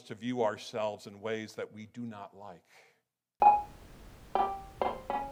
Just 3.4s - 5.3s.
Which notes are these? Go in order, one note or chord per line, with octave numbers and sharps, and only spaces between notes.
G#5
G4
C5
C#4